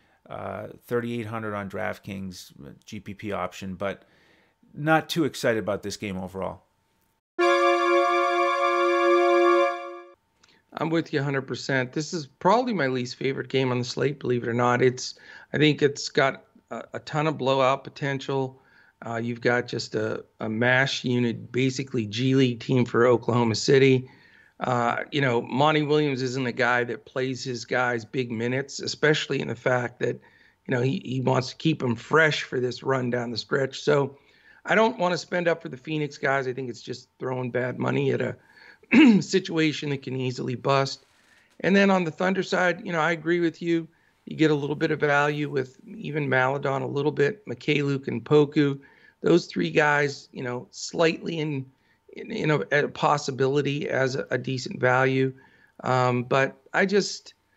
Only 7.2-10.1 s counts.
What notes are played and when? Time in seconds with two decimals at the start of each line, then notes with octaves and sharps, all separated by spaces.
7.38 F4 C#5 D6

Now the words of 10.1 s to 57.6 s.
I'm with you 100%. This is probably my least favorite game on the slate, believe it or not. It's I think it's got a, a ton of blowout potential. Uh, you've got just a, a mash unit, basically G League team for Oklahoma City. Uh, you know, Monty Williams isn't a guy that plays his guys big minutes, especially in the fact that, you know, he, he wants to keep them fresh for this run down the stretch. So I don't want to spend up for the Phoenix guys. I think it's just throwing bad money at a situation that can easily bust. And then on the Thunder side, you know, I agree with you. You get a little bit of value with even Maledon, a little bit, Mykhailiuk and Poku. Those three guys, you know, slightly in, in, in a, a, possibility as a, a decent value. Um, but I just,